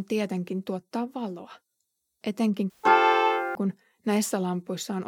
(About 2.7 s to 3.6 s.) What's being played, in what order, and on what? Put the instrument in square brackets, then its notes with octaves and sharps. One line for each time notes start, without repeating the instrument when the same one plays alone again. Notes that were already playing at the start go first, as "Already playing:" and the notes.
[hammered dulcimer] F4 G4 C5 [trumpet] A4 [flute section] A5